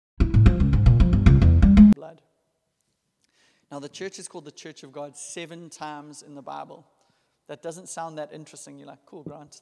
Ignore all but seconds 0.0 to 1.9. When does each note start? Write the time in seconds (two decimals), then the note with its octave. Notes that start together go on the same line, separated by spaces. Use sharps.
0.20 E4
0.34 A2
0.46 F3
0.60 C#2
0.73 G#2
0.86 A#2
1.00 F3
1.13 G1
1.26 C#2
1.42 E2
1.62 G3
1.77 G#3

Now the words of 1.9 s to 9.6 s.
blood. Now, the church is called the church of God seven times in the Bible. That doesn't sound that interesting. You're like, cool, Grant,